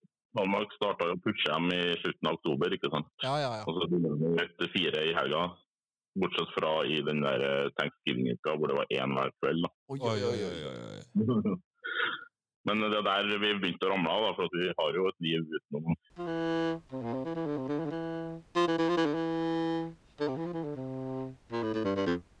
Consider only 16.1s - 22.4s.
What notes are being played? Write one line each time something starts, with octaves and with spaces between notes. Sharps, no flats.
F3
E3
C3
A#2
C3
E3
E3
D3
C3
D3
E3
D3
E3
F3
E3
E3
F3
E3
D3
E3
D3
C3
E3
F3
E3
D3
C3
A#2
A2
A2
G2
G2
F2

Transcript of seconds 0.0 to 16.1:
Danmark starta jo pushe dem i slutten av oktober, ikke sant. Ja, ja, ja. Og så begynner de etter fire i helga. Bortsett fra i den der eh, Thanksgiving-uka hvor det var én hver kveld. da. Oi, oi, oi, oi. Men det er der vi begynte å ramle av, for vi har jo et liv utenom